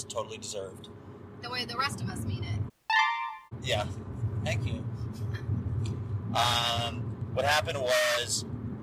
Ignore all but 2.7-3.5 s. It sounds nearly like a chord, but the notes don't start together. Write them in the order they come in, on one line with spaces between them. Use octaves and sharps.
A5 A#5 C6 D6